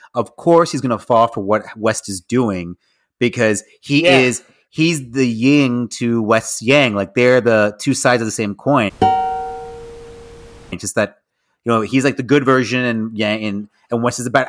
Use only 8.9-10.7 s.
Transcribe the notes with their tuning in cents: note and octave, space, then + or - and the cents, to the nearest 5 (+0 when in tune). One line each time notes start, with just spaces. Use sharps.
A#4 +0 F#5 +40